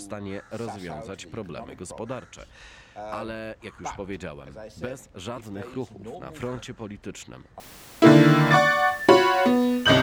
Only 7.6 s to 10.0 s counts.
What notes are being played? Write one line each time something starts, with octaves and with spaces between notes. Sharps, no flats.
D3 D#3 A#3 E4
D5 F#5 C#6 D6 A6
F4 F#4 C#5 F#5 B5
B3
G1 C2 D#5 G6 F#7